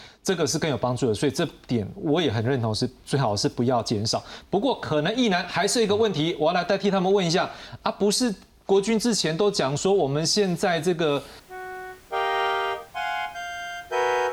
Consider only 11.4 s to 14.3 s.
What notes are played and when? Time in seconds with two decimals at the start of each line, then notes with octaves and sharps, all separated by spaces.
11.50 F#4
12.12 G4 A#4 D#5 F5 G5
12.95 F5 F#5 G#5 C6
13.35 F5 G6
13.92 F#4 A#4 B4 E5 G#5 G6